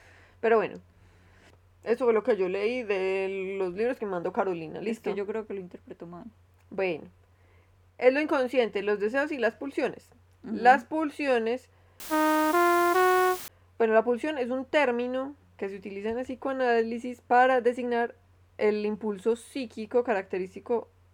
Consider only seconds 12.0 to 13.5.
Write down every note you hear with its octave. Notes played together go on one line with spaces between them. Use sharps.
D#4
F4
F#4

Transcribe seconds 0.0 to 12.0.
Pero bueno. Eso fue lo que yo leí de los libros que mandó Carolina. Es ¿Listo? que yo creo que lo interpreto mal. Bueno. Es lo inconsciente, los deseos y las pulsiones. Las pulsiones,